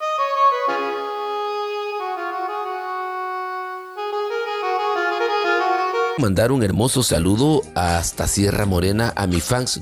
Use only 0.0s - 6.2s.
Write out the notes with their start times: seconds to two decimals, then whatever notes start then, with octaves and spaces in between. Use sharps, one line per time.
0.02 D#5
0.19 C#5
0.36 C#5
0.52 B4
0.68 C#4 F4 G#4
1.93 G#4
2.00 F#4
2.16 F4
2.32 F#4
2.48 G#4
2.66 F#4
3.97 G#4
4.12 G#4
4.30 A#4
4.46 G#4
4.63 F#4
4.78 G#4
4.96 F4
5.11 G#4
5.20 A#4
5.29 G#4
5.44 F4
5.60 F#4
5.78 F#4
5.93 A#4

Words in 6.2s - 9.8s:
mandar un hermoso saludo hasta Sierra Morena a mi fans